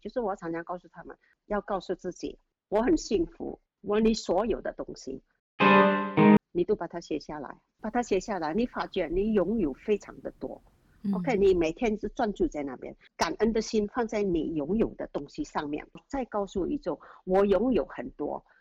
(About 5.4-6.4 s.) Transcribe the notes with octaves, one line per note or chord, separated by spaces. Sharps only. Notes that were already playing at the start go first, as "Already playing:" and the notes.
G3 D4 G#4 C5
D#3 G#3